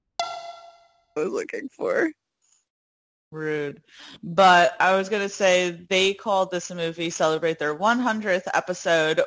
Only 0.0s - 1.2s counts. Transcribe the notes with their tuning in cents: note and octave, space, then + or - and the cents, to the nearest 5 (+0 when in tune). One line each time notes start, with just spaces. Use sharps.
F5 -35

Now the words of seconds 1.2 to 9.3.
was looking for. Rude. But I was going to say they called this a movie celebrate their 100th episode